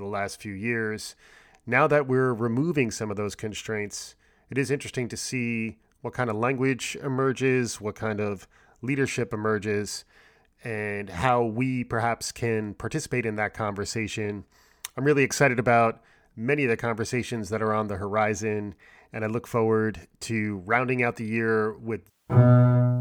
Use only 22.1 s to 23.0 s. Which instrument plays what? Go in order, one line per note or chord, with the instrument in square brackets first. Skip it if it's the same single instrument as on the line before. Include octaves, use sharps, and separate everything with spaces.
[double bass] B2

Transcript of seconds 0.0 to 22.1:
the last few years now that we're removing some of those constraints, it is interesting to see what kind of language emerges, what kind of leadership emerges, and how we perhaps can participate in that conversation. I'm really excited about many of the conversations that are on the horizon, and I look forward to rounding out the year with